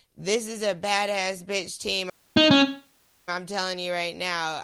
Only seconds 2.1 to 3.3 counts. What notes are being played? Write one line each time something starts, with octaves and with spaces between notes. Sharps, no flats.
D#4
C#4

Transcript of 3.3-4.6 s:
I'm telling you right now.